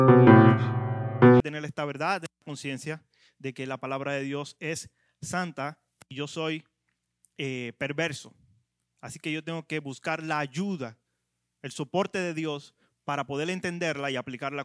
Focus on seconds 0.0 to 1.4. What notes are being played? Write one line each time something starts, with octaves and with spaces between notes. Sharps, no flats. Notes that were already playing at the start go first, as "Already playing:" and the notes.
Already playing: C3
B2
A2
B2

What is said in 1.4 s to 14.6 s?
tener esta verdad de conciencia de que la palabra de Dios es santa y yo soy eh, perverso. Así que yo tengo que buscar la ayuda, el soporte de Dios para poder entenderla y aplicarla